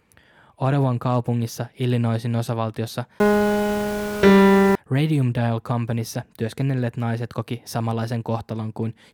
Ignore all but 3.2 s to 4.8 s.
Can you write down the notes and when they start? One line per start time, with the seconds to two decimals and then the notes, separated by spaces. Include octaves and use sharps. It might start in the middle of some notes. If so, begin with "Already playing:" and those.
Already playing: G#3
4.23 G3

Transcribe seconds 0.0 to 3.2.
Ottawan kaupungissa Illinoisin osavaltiossa